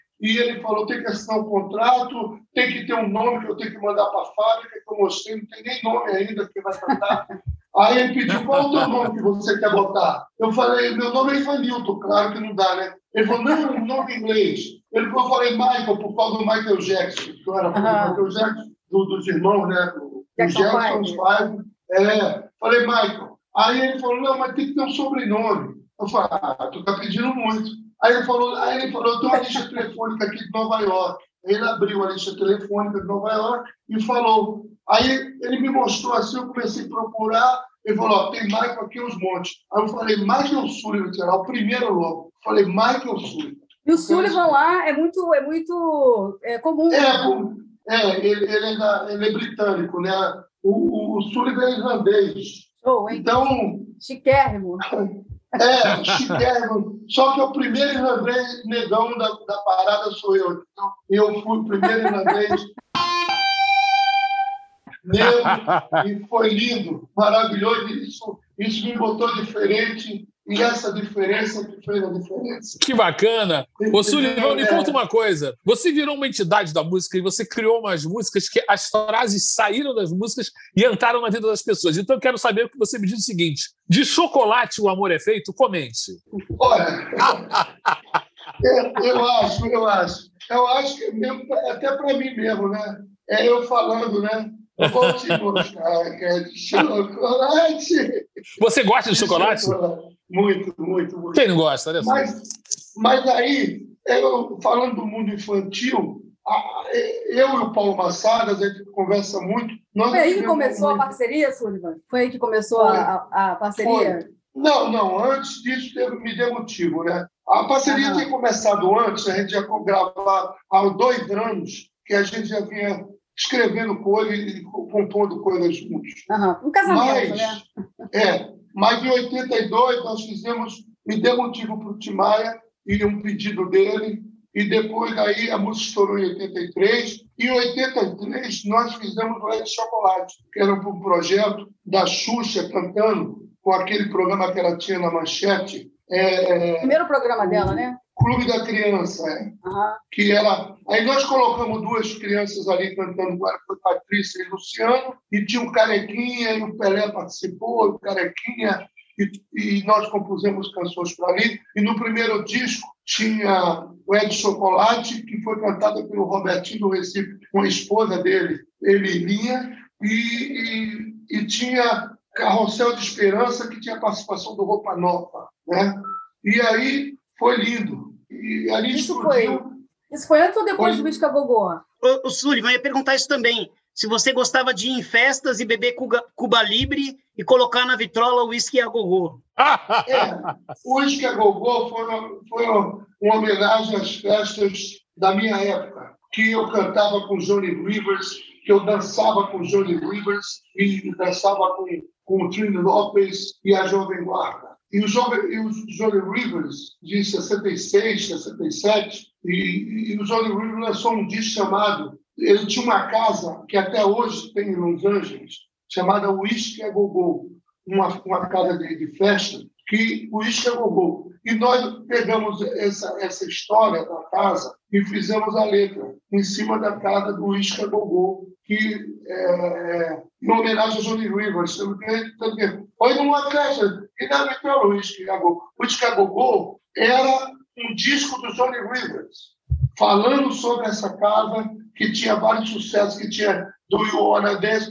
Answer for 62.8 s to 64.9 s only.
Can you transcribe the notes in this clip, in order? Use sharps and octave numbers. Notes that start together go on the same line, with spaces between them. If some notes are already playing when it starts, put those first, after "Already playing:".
F4
G5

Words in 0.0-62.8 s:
e ele falou, tem que assinar um contrato, tem que ter um nome que eu tenho que mandar para a fábrica, que eu mostrei, não tem nem nome ainda que vai cantar. Aí ele pediu, qual é o teu nome que você quer botar? Eu falei, meu nome é Ivanilton, claro que não dá, né? Ele falou, não, um nome em inglês. Ele falou, eu falei, Michael, por causa do Michael Jackson, que eu era fã do. Michael Jackson, do- dos irmãos, né? Do, Jackson Jackson's Five. É, falei, Michael. Aí ele falou, não, mas tem que ter um sobrenome. Eu falei, ah, tu tá pedindo muito. Aí ele falou, aí ele falou, eu tenho uma lista telefônica aqui de Nova York. Ele abriu a lista telefônica de Nova York e falou. Aí ele me mostrou assim, eu comecei a procurar. Ele falou, ó, tem Michael aqui uns montes. Aí eu falei, Michael Sullivan, será o primeiro logo. Falei, Michael Sullivan. E o Sullivan lá é muito, é muito é comum. É, pô, é ele, ele, é ele é britânico, né? O, o, o Sullivan é irlandês. Hein? Então, Chiquérrimo. É, chiquérrimo. Só que o primeiro irlandês negão da, da parada sou eu. Então, eu fui o primeiro irlandês